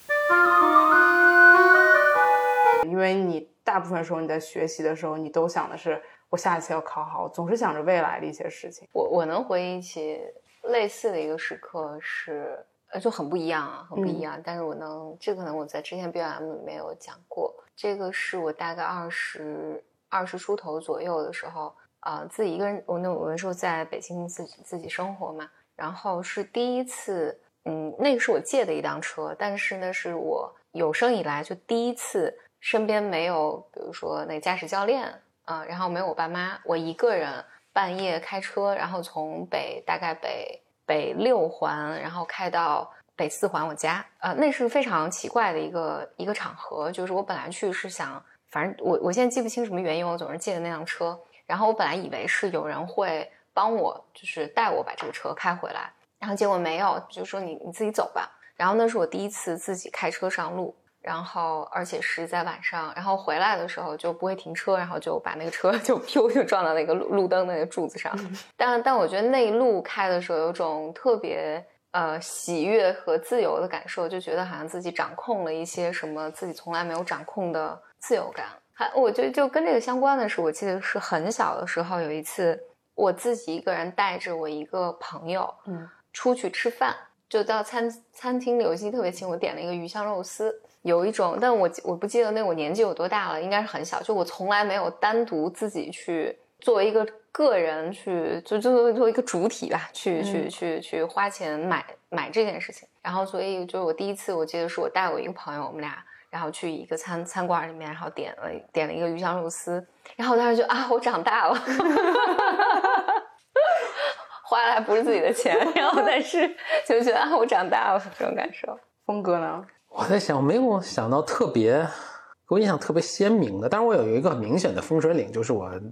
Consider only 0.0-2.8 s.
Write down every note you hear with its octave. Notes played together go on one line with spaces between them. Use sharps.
D5
F4 F6
F4 D#6
D#4 D6
D#6
F4 F#6
F#4
D#5
D5
B4 G#5
A#4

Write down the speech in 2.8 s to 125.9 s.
因为你大部分时候你在学习的时候，你都想的是我下一次要考好，总是想着未来的一些事情。我我能回忆起类似的一个时刻，是呃就很不一样啊，很不一样。但是我能，这可能我在之前 B M 里面有讲过，这个是我大概二十二十出头左右的时候啊，自己一个人，我那我那时候在北京自己自己生活嘛。然后是第一次，嗯，那个是我借的一辆车，但是呢，是我有生以来就第一次身边没有，比如说那驾驶教练啊，然后没有我爸妈，我一个人半夜开车，然后从北大概北北六环，然后开到北四环我家，呃，那是非常奇怪的一个一个场合，就是我本来去是想，反正我我现在记不清什么原因，我总是借的那辆车，然后我本来以为是有人会。帮我就是带我把这个车开回来，然后结果没有，就说你你自己走吧。然后那是我第一次自己开车上路，然后而且是在晚上，然后回来的时候就不会停车，然后就把那个车 就噗就撞到那个路路灯那个柱子上。但但我觉得那一路开的时候有种特别呃喜悦和自由的感受，就觉得好像自己掌控了一些什么自己从来没有掌控的自由感。还我觉得就跟这个相关的是，我记得是很小的时候有一次我自己一个人带着我一个朋友，嗯，出去吃饭。就到餐餐厅里，我记得特别清，我点了一个鱼香肉丝，有一种，但我我不记得那我年纪有多大了，应该是很小。就我从来没有单独自己去作为一个个人去，就就作为一个主体吧，去去去去花钱买买这件事情。然后，所以就是我第一次，我记得是我带我一个朋友，我们俩然后去一个餐餐馆里面，然后点了点了一个鱼香肉丝，然后当时就啊，我长大了。花的还不是自己的钱， 然后但是就觉得啊，我长大了这种感受。峰哥呢？我在想，没有想到特别给我印象特别鲜明的。但是我有一个很明显的风水岭，就是我